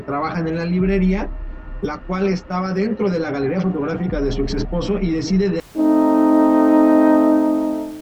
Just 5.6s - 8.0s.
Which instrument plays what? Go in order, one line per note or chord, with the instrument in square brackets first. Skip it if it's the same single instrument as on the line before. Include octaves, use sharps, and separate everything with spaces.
[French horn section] A3 C4 D#4